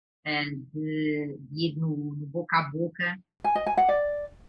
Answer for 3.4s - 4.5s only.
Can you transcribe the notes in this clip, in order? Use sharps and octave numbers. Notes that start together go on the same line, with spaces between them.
G#5
D#5
G#5
F#5
D5